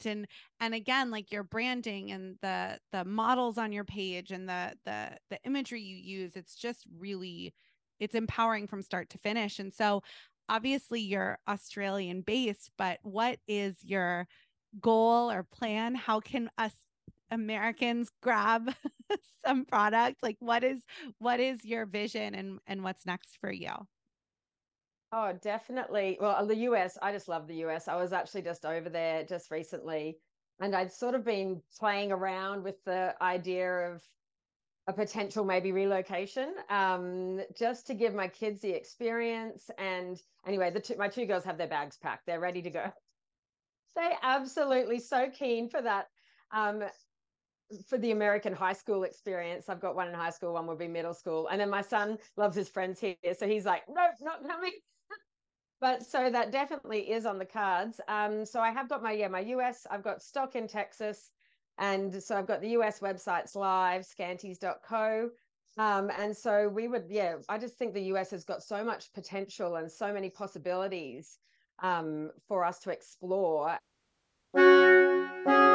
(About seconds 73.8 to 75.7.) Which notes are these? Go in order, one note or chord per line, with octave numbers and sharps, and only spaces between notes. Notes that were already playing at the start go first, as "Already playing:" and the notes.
F#3 C#4 F#4
F#3 C#4 G#4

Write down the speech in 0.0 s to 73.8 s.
And and again like your branding and the the models on your page and the the the imagery you use it's just really it's empowering from start to finish. And so obviously you're australian based but what is your goal or plan? How can us Americans grab some product? Like what is what is your vision and and what's next for you? Oh, definitely. Well, the US, I just love the US. I was actually just over there just recently and I'd sort of been playing around with the idea of a potential maybe relocation um, just to give my kids the experience and anyway the two, my two girls have their bags packed they're ready to go they absolutely so keen for that um, for the American high school experience. I've got one in high school, one will be middle school. And then my son loves his friends here. So he's like, nope, not coming. but so that definitely is on the cards. Um, so I have got my, yeah, my US, I've got stock in Texas. And so I've got the US websites live, skanties.co. Um, and so we would, yeah, I just think the US has got so much potential and so many possibilities um, for us to explore.